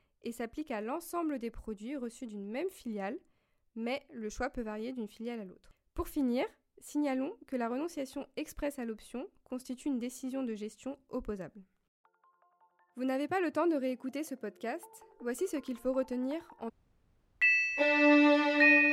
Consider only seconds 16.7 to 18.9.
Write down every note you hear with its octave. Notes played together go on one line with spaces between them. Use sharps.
B6 E7
D4
A#6 D#7